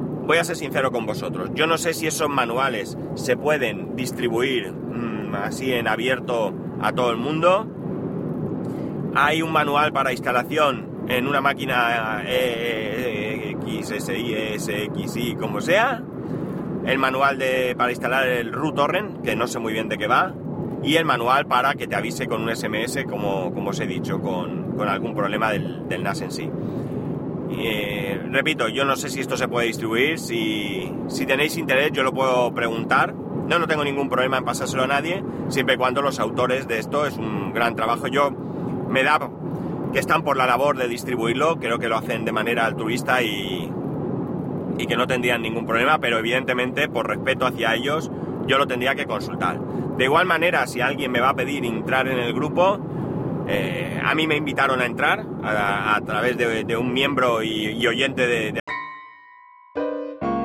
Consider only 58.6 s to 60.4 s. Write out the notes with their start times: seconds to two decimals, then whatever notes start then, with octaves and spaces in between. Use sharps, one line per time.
58.67 B5 C6 A#6 B6 C#7
59.75 D4 B4 C5 D#5
60.21 C#2 A#3 C#6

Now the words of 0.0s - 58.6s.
voy a ser sincero con vosotros, yo no sé si esos manuales se pueden distribuir mm, así en abierto a todo el mundo. Hay un manual para instalación en una máquina XSI, SXI, como sea el manual de, para instalar el root torrent, que no sé muy bien de qué va, y el manual para que te avise con un SMS, como, como os he dicho, con, algún problema del, NAS en sí. Eh, repito, yo no sé si esto se puede distribuir, si, si tenéis interés yo lo puedo preguntar, no, no tengo ningún problema en pasárselo a nadie, siempre y cuando los autores de esto es un gran trabajo. Yo me da que están por la labor de distribuirlo, creo que lo hacen de manera altruista y, y que no tendrían ningún problema, pero evidentemente por respeto hacia ellos yo lo tendría que consultar. De igual manera, si alguien me va a pedir entrar en el grupo, eh, a mí me invitaron a entrar a, través de, un miembro y, oyente de,